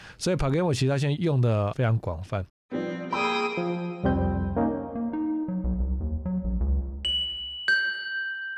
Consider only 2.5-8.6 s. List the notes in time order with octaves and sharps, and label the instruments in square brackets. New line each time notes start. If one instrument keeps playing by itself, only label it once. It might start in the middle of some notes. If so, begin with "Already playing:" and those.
[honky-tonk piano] F3 G3 B3 [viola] C4
[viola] A#3 G#4 [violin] G5 D#6 [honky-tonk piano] B5 E6
[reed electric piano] F3
C2 F2 G3 C4 G6
A#3 C#4 D#4
[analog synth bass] A#3
D#4
F#3
B1
C2
D#2
F#3
A#1
C#2
[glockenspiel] F#7
G6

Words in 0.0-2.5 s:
所以 p a g a m o 其他现在用的非常广泛。